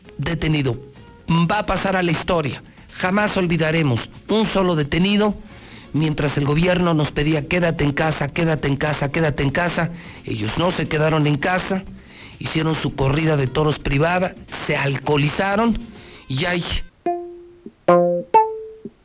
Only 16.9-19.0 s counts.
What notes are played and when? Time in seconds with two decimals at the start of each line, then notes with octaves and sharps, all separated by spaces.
17.06 F4
17.88 F3
18.34 A4